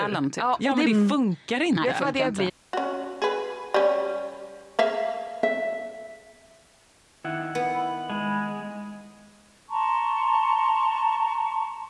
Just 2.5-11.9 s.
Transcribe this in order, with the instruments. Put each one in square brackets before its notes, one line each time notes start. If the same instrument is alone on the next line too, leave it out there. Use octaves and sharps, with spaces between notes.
[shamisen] C#4 F#4
G#4 B4
G3 C#4
G#4 E5 F5
[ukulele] E5
[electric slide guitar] D#3 E4 F#5
[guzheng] B3
[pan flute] B5
[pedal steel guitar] G#3
[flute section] A5 A#5 C6 C#6